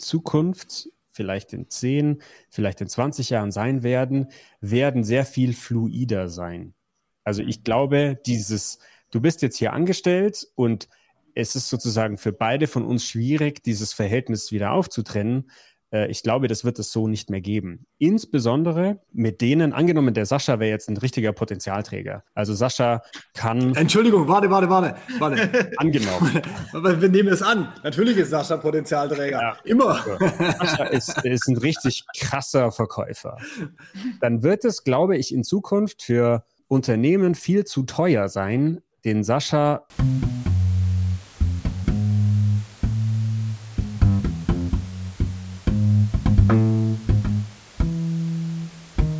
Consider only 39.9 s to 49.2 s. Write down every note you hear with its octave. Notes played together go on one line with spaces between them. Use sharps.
C3
B2
F#2
F2
F#2
G#2
A2
G#2
G2
E2
F2
F#2
F#2
G#2
A2
G#2
G2
A2
G#2
G#2
E3
D#3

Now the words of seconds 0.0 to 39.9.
Zukunft vielleicht in 10, vielleicht in 20 Jahren sein werden, werden sehr viel fluider sein. Also ich glaube, dieses, du bist jetzt hier angestellt und es ist sozusagen für beide von uns schwierig, dieses Verhältnis wieder aufzutrennen, ich glaube, das wird es so nicht mehr geben. Insbesondere mit denen, angenommen, der Sascha wäre jetzt ein richtiger Potenzialträger. Also Sascha kann. Entschuldigung, warte, warte, warte, warte. angenommen. Wir nehmen es an. Natürlich ist Sascha Potenzialträger. Ja. Immer. Sascha ist, ist ein richtig krasser Verkäufer. Dann wird es, glaube ich, in Zukunft für Unternehmen viel zu teuer sein, den Sascha